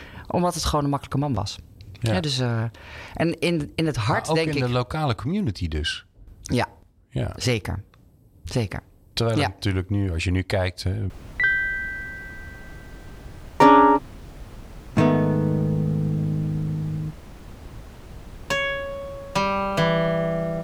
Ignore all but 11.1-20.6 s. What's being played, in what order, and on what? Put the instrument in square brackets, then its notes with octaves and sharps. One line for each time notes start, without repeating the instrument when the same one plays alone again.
[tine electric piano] G6 B6
[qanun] C#4 D4 D5 [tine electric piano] G#4 A#5
[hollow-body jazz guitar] G#2 D#3 A3 B3
[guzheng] C#5
G3
E3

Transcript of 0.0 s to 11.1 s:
omdat het gewoon een makkelijke man was. Ja. Dus, eh, en in, in het Maar hart ook denk in ik. de lokale community dus. Ja, Ja. zeker. Zeker. Terwijl Ja. natuurlijk nu, als je nu kijkt,